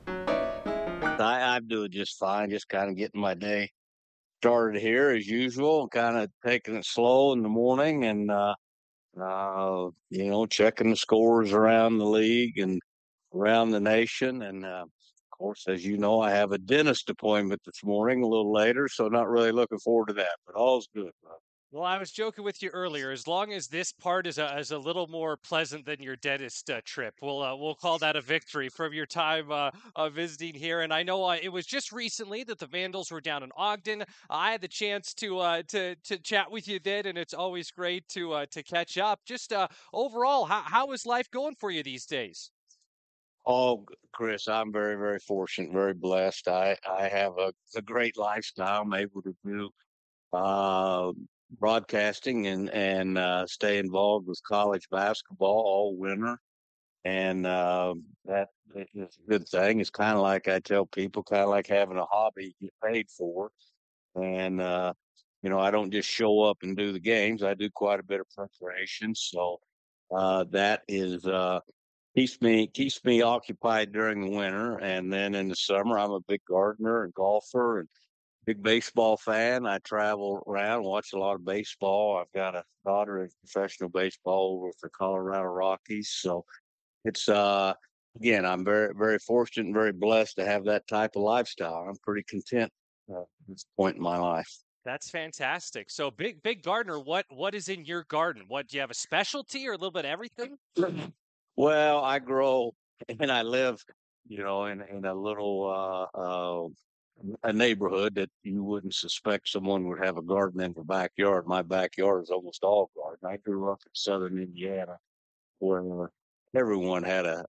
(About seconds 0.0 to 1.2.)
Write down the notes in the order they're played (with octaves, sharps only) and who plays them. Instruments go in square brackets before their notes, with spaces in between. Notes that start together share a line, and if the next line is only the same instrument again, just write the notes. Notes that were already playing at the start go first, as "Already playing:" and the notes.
[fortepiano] F#3
D#4 E4 B4 C#5 D5 E5
G#3 E4
F3
D#3 G5 D6 F#6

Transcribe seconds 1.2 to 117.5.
I, I'm doing just fine, just kind of getting my day started here as usual, kind of taking it slow in the morning and, uh, uh, you know, checking the scores around the league and around the nation. And uh, of course, as you know, I have a dentist appointment this morning a little later, so not really looking forward to that. But all's good. Well, I was joking with you earlier. As long as this part is a, is a little more pleasant than your dentist uh, trip, we'll uh, we'll call that a victory from your time uh, visiting here. And I know uh, it was just recently that the Vandals were down in Ogden. I had the chance to uh, to to chat with you then, and it's always great to uh, to catch up. Just overall, how how is life going for you these days? Oh, Chris, I'm very, very fortunate, very blessed. I, I have a, a great lifestyle. I'm able to do uh, broadcasting and and uh, stay involved with college basketball all winter, and uh, that is a good thing. It's kind of like I tell people, kind of like having a hobby you get paid for, and uh, you know I don't just show up and do the games. I do quite a bit of preparation, so uh, that is uh, keeps me keeps me occupied during the winter, and then in the summer I'm a big gardener and golfer and big baseball fan. I travel around, watch a lot of baseball. I've got a daughter in professional baseball with the Colorado Rockies. So it's uh again, I'm very very fortunate and very blessed to have that type of lifestyle. I'm pretty content uh, at this point in my life. That's fantastic. So big big gardener, what what is in your garden? What do you have a specialty or a little bit of everything? Well, I grow and I live, you know, in in a little uh, uh a neighborhood that you wouldn't suspect someone would have a garden in their backyard. My backyard is almost all garden. I grew up in southern Indiana where everyone had a,